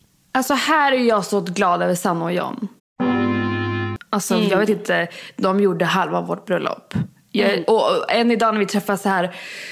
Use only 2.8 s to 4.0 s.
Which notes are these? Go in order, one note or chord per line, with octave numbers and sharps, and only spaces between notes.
G#2 G3 B3 C4 F4